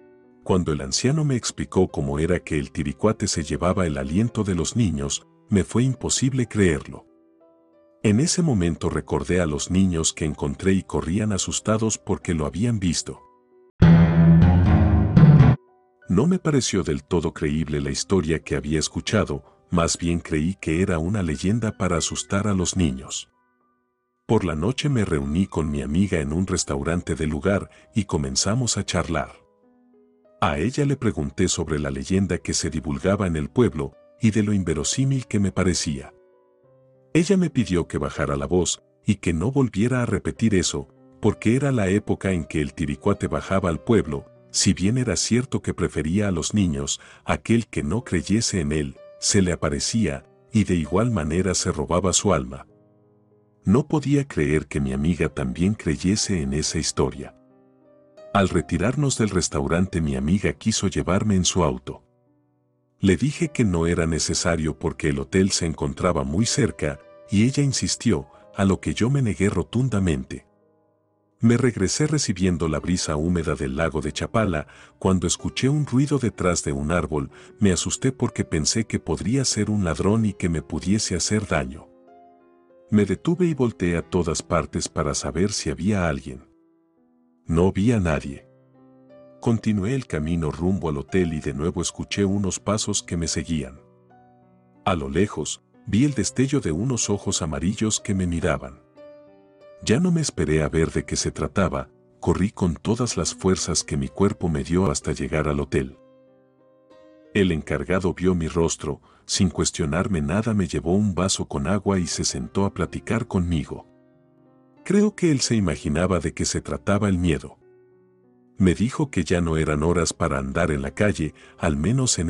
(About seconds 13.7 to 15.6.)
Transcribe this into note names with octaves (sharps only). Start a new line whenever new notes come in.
E2 E3 F3
F2
D#2 G#2
D3 E3 G3
D#2 B2 D3 A3